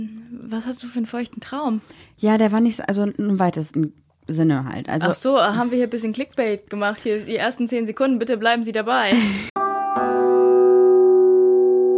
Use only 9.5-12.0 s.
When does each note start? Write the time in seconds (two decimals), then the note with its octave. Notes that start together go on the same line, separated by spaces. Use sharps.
9.56 G4
9.96 B2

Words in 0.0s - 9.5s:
was hast du für einen feuchten Traum? Ja, der war nicht so, also im weitesten Sinne halt. Also Ach so, haben wir hier ein bisschen Clickbait gemacht. Hier die ersten zehn Sekunden, bitte bleiben Sie dabei.